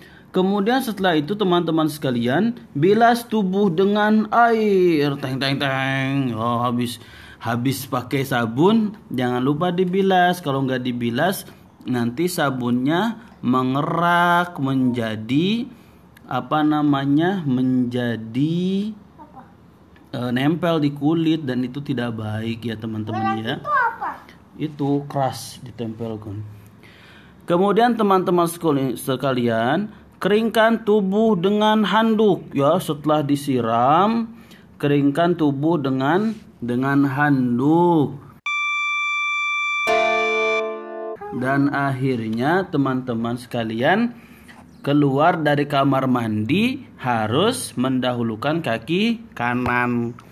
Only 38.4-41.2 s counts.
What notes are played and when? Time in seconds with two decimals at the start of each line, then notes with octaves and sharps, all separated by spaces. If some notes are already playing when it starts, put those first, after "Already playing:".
38.46 D6
39.87 A3 D4 F4